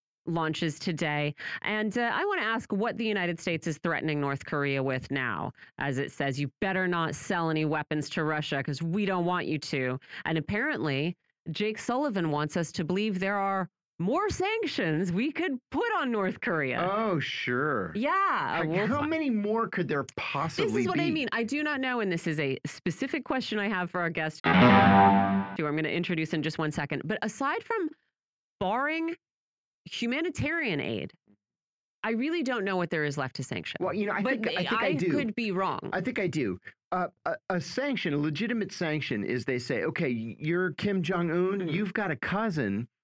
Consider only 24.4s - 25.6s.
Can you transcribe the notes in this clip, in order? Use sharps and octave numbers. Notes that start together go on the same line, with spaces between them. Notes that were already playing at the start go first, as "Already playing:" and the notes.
E2
F#2
B2
G2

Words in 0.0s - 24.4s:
launches today. And uh, I want to ask what the United States is threatening North Korea with now, as it says, you better not sell any weapons to Russia because we don't want you to. And apparently, Jake Sullivan wants us to believe there are more sanctions we could put on North Korea. Oh, sure. yeah. Like, how many more could there possibly be? this is what be? I mean. I do not know, and this is a specific question I have for our guest,